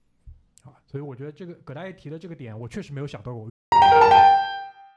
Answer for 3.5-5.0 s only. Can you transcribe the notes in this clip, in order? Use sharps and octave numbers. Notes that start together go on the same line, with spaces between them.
A#5
G5
A#4
A5
G5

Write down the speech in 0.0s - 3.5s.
好？所以我觉得这个葛大爷提的这个点，我确实没有想到过。